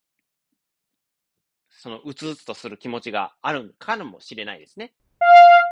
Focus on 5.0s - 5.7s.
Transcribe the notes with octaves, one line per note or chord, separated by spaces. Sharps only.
F5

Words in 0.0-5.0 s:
そのうつうつとする気持ちがあるかもしれないですね。